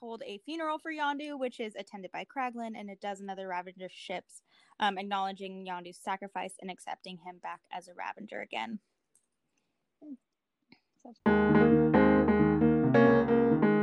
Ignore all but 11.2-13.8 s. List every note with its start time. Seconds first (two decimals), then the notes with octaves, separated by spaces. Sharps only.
11.26 D#2 G#3
11.49 D#3
11.55 G#3
11.60 A#3
11.71 D#3
11.94 D#2 G#3 C4
12.16 D#2
12.28 G#3
12.39 D#3
12.61 D#3 A#3
12.83 C3
12.94 A#3 C#4
13.07 C#2
13.28 C#2 A#3
13.51 D#3
13.62 G#3